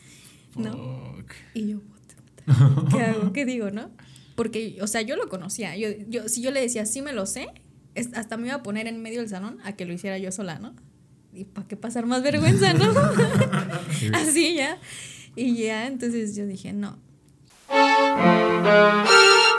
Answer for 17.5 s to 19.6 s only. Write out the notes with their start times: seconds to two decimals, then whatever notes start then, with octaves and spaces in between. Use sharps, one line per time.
17.72 C#4 A4
18.17 F3 A3
18.64 G#3
19.06 G4 A4 A#4 E6 F6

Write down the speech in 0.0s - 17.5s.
No. Y yo, ¿qué hago? ¿Qué digo, no? Porque, o sea, yo lo conocía. Yo, yo, si yo le decía, sí me lo sé, hasta me iba a poner en medio del salón a que lo hiciera yo sola, ¿no? Y para qué pasar más vergüenza, ¿no? Así ya. Y ya, entonces yo dije, no.